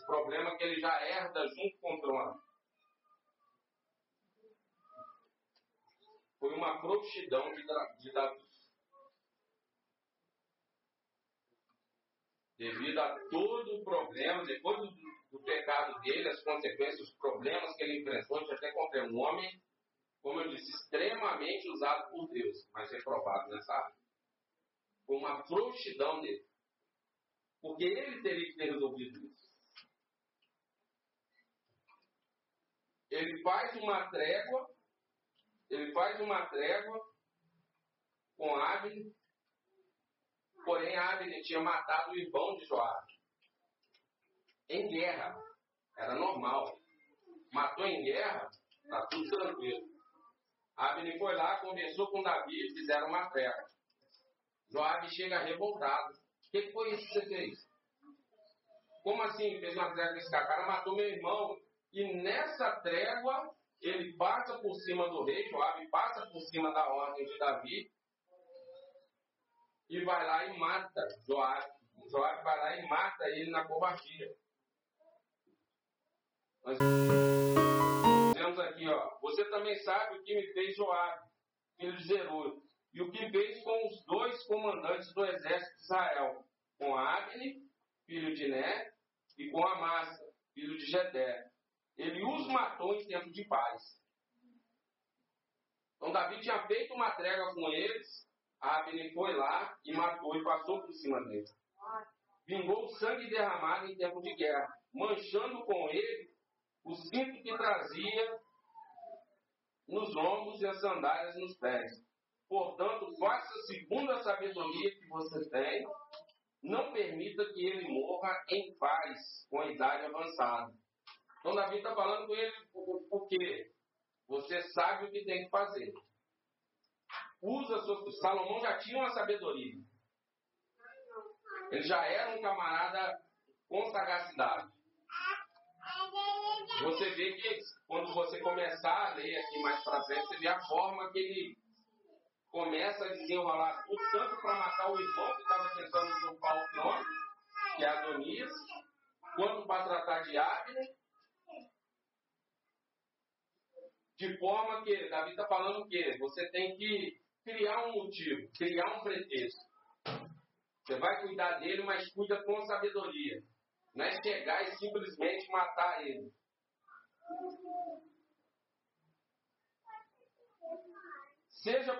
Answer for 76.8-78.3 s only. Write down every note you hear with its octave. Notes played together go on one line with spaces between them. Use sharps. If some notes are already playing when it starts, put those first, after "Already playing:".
Already playing: C#3 B5
C#3
D#4 C#6
B5
A#3 A#5